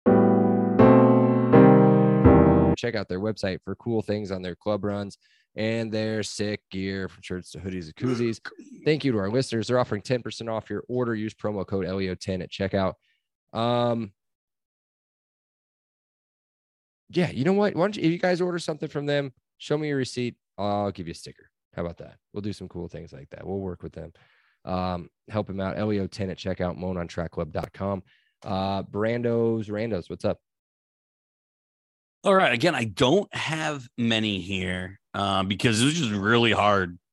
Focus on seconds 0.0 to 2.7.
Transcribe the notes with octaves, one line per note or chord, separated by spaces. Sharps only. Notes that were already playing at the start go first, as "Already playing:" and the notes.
A2 G3 B3 F#4
B2 A3 C4
C3 D#3 G3 C4
E2 C3 D#3 G3